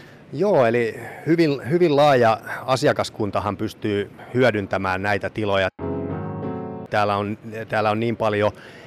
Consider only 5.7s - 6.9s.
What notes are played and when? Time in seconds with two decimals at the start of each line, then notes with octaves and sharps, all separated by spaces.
5.79 F#2 C#3 E3 G#3 C4
6.10 G#2 D#3 F#3 C#4
6.42 C3 F#3 A3 C4